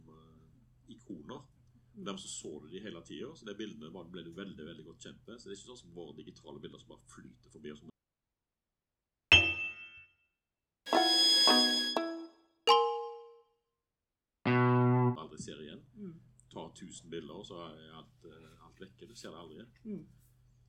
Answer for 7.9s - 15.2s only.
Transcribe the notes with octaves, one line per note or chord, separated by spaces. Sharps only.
E7 G7
E4 F4 F#5 G#6
B3 D#4 F#4
E4
A#4 G#5 C6 G7
B2